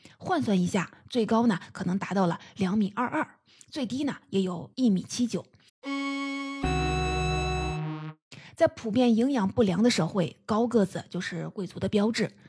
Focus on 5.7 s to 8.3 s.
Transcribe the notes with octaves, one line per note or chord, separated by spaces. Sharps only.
C#4 C#6
C2 D#3 C4 F#4 E6